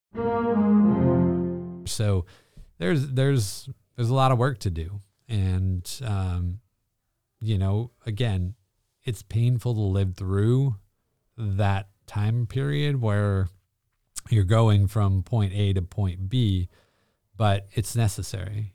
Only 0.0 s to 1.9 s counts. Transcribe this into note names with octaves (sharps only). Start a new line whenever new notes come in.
G2 A#3
G#3
F2 C3 F3